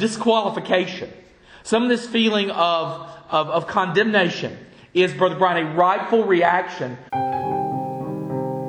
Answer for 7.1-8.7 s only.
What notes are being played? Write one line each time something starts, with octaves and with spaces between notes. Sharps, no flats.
C3 G5
G#5
D#3 G3
G5
C3
D#3 G3
C3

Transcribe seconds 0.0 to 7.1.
disqualification, some of this feeling of, of, of condemnation is, Brother Brian, a rightful reaction